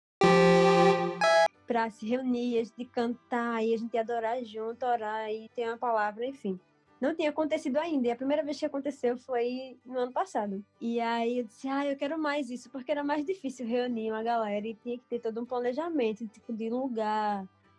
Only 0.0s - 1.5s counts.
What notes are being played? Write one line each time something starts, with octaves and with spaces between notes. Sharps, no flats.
F3 G4
E5 G#5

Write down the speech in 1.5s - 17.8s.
para se reunir, a gente cantar e a gente adorar junto, orar e ter uma palavra, enfim. Não tinha acontecido ainda, e a primeira vez que aconteceu foi no ano passado. E aí eu disse, ah, eu quero mais isso, porque era mais difícil reunir uma galera e tinha que ter todo um planejamento, tipo, de lugar,